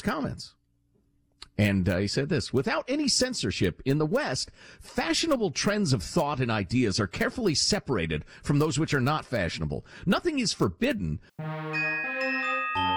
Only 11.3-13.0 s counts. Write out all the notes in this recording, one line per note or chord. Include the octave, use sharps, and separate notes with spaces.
D#3
G#6 A#6 D#7
C4
A#6 E7
D#6 E7
F#2 A5 G7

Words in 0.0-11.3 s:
comments. And uh, he said this, without any censorship in the West, fashionable trends of thought and ideas are carefully separated from those which are not fashionable. Nothing is forbidden,